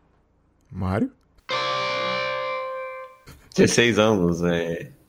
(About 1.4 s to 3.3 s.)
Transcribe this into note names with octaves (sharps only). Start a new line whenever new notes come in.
C5 D5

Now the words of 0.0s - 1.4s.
Mário?